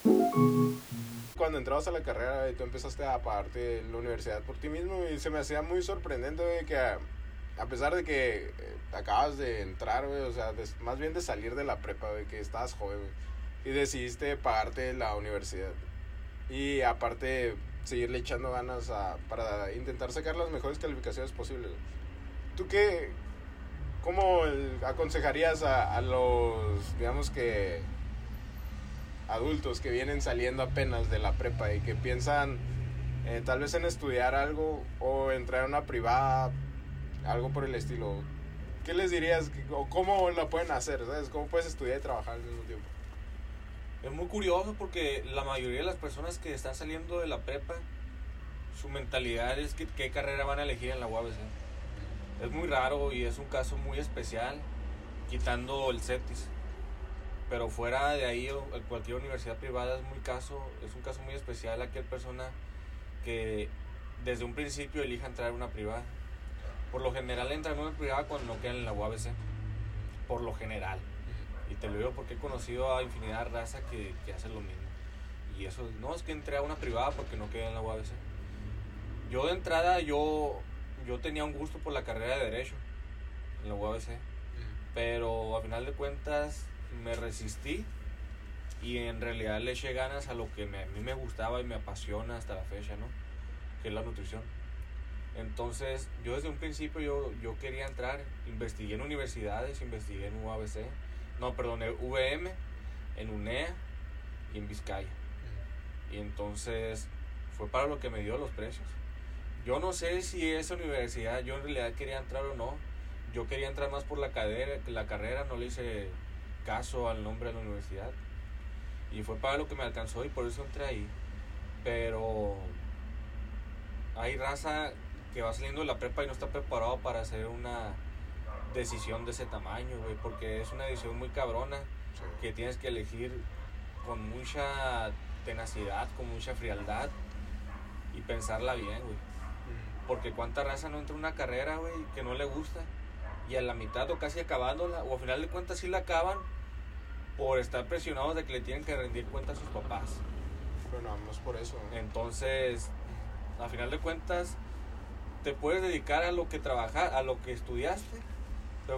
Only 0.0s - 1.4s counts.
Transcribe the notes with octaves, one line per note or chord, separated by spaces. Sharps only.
A3 C4 D#4 F#4 G#4
F5
B2 D#3 B3 G#4 C#6
A#2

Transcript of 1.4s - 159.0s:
cuando entrabas a la carrera, tú empezaste a pagarte la universidad por ti mismo y se me hacía muy sorprendente, güey, que a, pesar de que eh, acabas de entrar, güey, o sea, más bien de salir de la prepa, güey, que estabas joven, güey, y decidiste pagarte la universidad. Y aparte, seguirle echando ganas a, para intentar sacar las mejores calificaciones posibles. ¿Tú qué, cómo aconsejarías a, a los, digamos que, adultos que vienen saliendo apenas de la prepa y que piensan eh, tal vez en estudiar algo o entrar a una privada, algo por el estilo? ¿Qué les dirías o cómo lo pueden hacer? ¿Sabes? ¿Cómo puedes estudiar y trabajar al mismo tiempo? Es muy curioso porque la mayoría de las personas que están saliendo de la prepa, su mentalidad es que, qué carrera van a elegir en la UABC. Es muy raro y es un caso muy especial, quitando el CETIS. Pero fuera de ahí, cualquier universidad privada es, muy caso, es un caso muy especial aquel persona que desde un principio elija entrar en una privada. Por lo general entran en una privada cuando no quedan en la UABC. Por lo general. Y te lo digo porque he conocido a infinidad de raza que, que hace lo mismo. Y eso, no, es que entré a una privada porque no quedé en la UABC. Yo de entrada, yo, yo tenía un gusto por la carrera de Derecho en la UABC. Pero a final de cuentas me resistí y en realidad le eché ganas a lo que me- a mí me gustaba y me apasiona hasta la fecha, ¿no? Que es la nutrición. Entonces, yo desde un principio yo, yo quería entrar, investigué en universidades, investigué en UABC, no, perdón, en VM, en UNEA y en Vizcaya. Y entonces fue para lo que me dio los precios. Yo no sé si esa universidad yo en realidad quería entrar o no. Yo quería entrar más por la, cadera, la carrera, no le hice caso al nombre de la universidad. Y fue para lo que me alcanzó y por eso entré ahí. Pero hay raza que va saliendo de la prepa y no está preparado para hacer una decisión de ese tamaño, güey, porque es una decisión muy cabrona Sí. que tienes que elegir con mucha tenacidad, con mucha frialdad y pensarla bien, güey. Porque cuánta raza no entra a una carrera, güey, que no le gusta. Y a la mitad o casi acabándola, o al final de cuentas sí la acaban por estar presionados de que le tienen que rendir cuenta a sus papás. Pero más por eso. Entonces, a final de cuentas, te puedes dedicar a lo que trabajas, a lo que estudiaste, pero